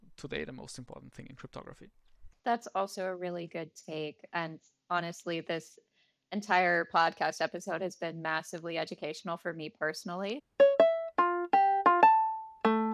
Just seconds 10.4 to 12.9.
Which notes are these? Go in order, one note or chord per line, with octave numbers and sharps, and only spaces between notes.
C#5
E5
F4
G4
F4
A5
A3